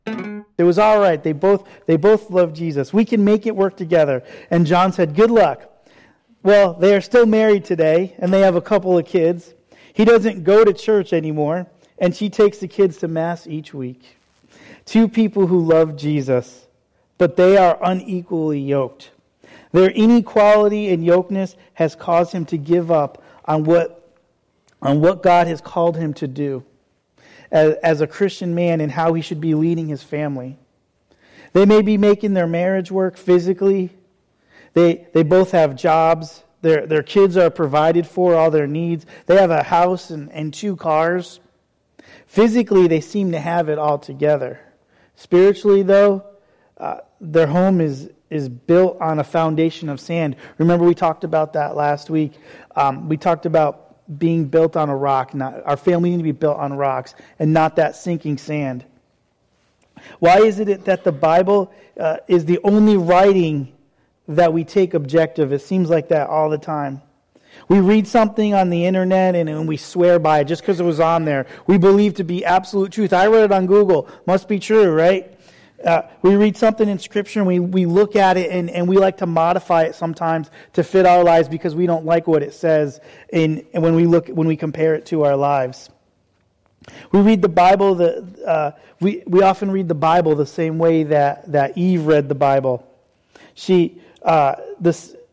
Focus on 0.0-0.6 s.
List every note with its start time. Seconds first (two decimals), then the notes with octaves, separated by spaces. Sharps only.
0.07 A3
0.13 B2
0.18 F#3
0.24 G#3